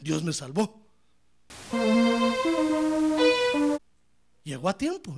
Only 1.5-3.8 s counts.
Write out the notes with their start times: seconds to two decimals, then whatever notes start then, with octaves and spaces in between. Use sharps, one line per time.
1.73 A#3 C5
1.84 A3
1.94 A#3
2.45 E4
2.57 D#4
2.69 D#4
3.18 B4
3.54 D4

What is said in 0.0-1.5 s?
Dios me salvó.